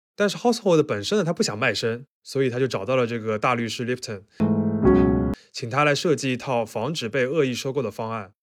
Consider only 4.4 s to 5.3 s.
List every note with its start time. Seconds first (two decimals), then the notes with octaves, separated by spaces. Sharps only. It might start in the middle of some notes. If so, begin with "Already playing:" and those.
Already playing: G#2 E3 A3
4.82 C#2 B2 F#3 C#4